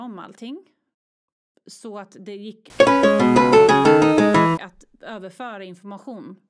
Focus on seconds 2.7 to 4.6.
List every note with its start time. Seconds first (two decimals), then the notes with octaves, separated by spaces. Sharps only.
2.80 C#5
2.87 C#4 B4
3.03 G#3 C#5
3.20 B2
3.36 C#2 B4
3.52 F#3 A4
3.69 C#3 G#4
3.85 D#3 A4
4.02 D#4
4.18 G#3
4.34 E3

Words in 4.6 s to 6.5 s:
att överföra information